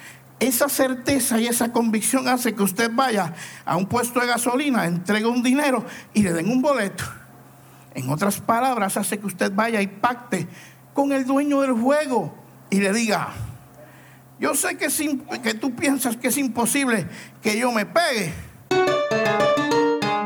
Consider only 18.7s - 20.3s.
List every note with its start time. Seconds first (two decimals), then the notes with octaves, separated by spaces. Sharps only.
18.71 F#4
18.87 D5
19.11 A3
19.25 G#3
19.40 D5
19.57 D4
19.71 A#4
20.02 G#3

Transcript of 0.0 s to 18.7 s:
Esa certeza y esa convicción hace que usted vaya a un puesto de gasolina, entregue un dinero y le den un boleto. En otras palabras, hace que usted vaya y pacte con el dueño del juego y le diga, yo sé que, que tú piensas que es imposible que yo me pegue,